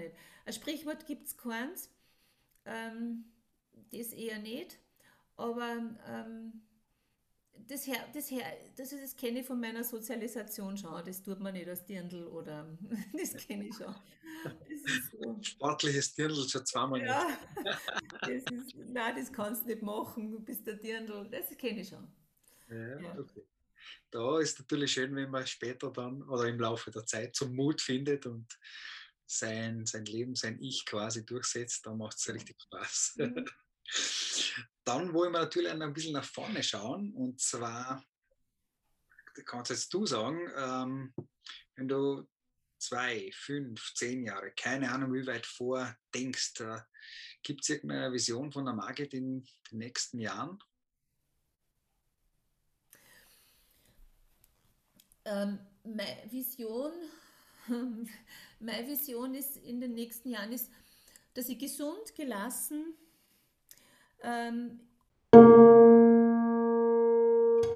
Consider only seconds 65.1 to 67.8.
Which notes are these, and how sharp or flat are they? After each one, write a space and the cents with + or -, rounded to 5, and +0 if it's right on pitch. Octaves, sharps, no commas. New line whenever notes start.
A#3 -10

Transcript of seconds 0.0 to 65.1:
nicht. Ein Sprichwort gibt es keins, ähm, das eher nicht, aber ähm, das, her, das, her, das, das kenne ich von meiner Sozialisation schon. Das tut man nicht als Dirndl oder das kenne ich schon. So. Sportliches Dirndl schon zweimal ja, das ist, Nein, das kannst du nicht machen, du bist der Dirndl. Das kenne ich schon. Ja, ja. Okay. Da ist natürlich schön, wenn man später dann oder im Laufe der Zeit zum Mut findet und sein, sein Leben, sein Ich quasi durchsetzt. Da macht es richtig Spaß. Mhm. Dann wollen wir natürlich ein bisschen nach vorne schauen und zwar, kannst jetzt du sagen, ähm, wenn du zwei, fünf, zehn Jahre, keine Ahnung wie weit vor denkst, äh, gibt es irgendeine Vision von der Market in den nächsten Jahren? Ähm, meine Vision, meine Vision ist in den nächsten Jahren ist, dass ich gesund, gelassen, ähm,